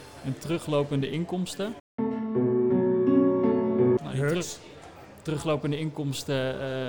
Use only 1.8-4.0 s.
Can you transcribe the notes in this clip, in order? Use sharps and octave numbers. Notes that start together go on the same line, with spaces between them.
A3
B2
F#3
C#4
A3
B2